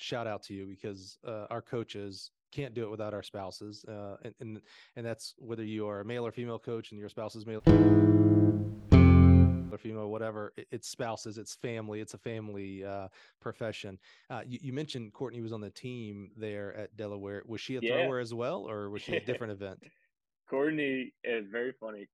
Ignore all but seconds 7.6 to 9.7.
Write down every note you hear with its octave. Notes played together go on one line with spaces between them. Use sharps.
G#2 E3
F2 C3